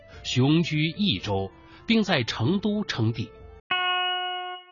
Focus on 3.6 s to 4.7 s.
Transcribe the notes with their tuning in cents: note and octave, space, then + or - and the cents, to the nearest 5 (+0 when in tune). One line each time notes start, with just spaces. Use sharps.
F#4 -35